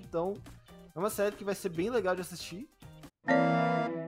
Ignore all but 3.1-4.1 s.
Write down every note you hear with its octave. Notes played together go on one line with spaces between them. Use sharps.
E3 A#3 C4 C#5 D5 F5